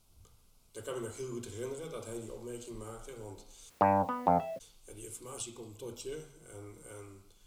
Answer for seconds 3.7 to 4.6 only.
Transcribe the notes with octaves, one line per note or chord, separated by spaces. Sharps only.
G2
B3
F2
E5